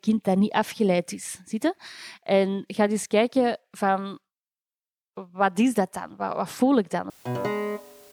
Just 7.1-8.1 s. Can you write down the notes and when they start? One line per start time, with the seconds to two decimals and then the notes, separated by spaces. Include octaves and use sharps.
7.25 B2
7.35 G2
7.45 G#3